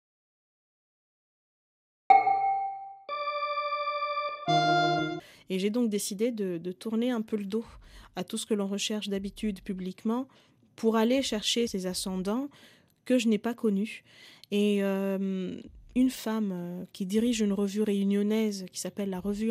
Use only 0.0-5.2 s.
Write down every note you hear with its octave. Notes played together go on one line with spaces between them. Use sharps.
G5
D5 D6
D#3 F4 F5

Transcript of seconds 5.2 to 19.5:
Et j'ai donc décidé de tourner un peu le dos à tout ce que l'on recherche d'habitude publiquement pour aller chercher ces ascendants que je n'ai pas connus. Et euh, une femme euh, qui dirige une revue réunionnaise qui s'appelle la revue